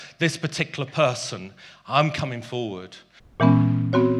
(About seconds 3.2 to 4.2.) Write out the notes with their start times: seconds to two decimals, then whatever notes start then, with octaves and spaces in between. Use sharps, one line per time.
3.40 A#2 E3 G#3 B3 C#4
3.93 B3 C4 F#4 C#5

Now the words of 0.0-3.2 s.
this particular person, I'm coming forward.